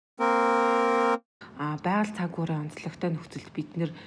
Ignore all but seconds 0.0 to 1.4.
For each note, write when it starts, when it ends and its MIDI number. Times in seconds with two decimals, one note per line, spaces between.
0.20 1.14 58
0.20 1.14 60
0.20 1.14 70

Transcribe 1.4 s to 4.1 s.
байгаль цаг уурын онцлогтой нөхцөлд бид нэр